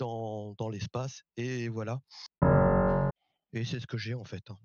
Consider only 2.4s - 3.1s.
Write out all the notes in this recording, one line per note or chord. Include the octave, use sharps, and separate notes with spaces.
F#1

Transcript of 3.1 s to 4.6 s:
Et c'est ce que j'ai en fait. hein.